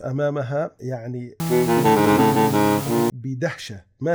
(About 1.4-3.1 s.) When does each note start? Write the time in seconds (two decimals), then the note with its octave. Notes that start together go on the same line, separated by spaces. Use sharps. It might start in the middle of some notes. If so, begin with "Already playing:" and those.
Already playing: E3
1.50 B2
1.67 A#2
1.76 C#3
1.84 A2 D3
1.96 G#2
2.06 G#2 C3
2.18 A2 C#3
2.35 A2
2.52 G#2
2.86 A#2 D3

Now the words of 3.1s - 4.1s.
بدهشة ما